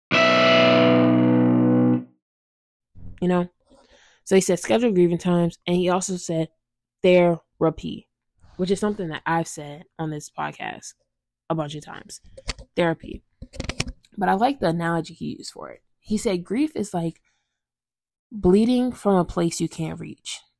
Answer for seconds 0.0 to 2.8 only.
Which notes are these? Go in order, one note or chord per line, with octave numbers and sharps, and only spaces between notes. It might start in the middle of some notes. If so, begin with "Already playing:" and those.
B1 E5